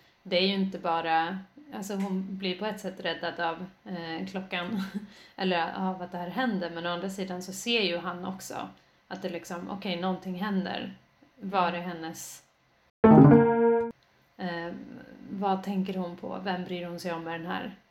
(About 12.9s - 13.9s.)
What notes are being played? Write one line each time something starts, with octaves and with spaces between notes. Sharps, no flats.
A3
D#3
C#3
D3
A#3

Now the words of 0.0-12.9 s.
det är ju inte bara, alltså hon blir på ett sätt räddad av eh, klockan eller av att det här händer men å andra sidan så ser ju han också att det liksom, okej någonting händer. Var är hennes,